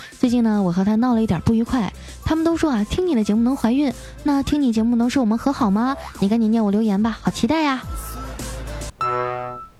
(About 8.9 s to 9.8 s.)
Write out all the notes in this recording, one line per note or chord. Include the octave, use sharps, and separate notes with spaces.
B2 E6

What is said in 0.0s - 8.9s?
最近呢，我和他闹了一点不愉快。”他们都说啊，听你的节目能怀孕，那听你节目能使我们和好吗？你赶紧念我留言吧，好期待呀！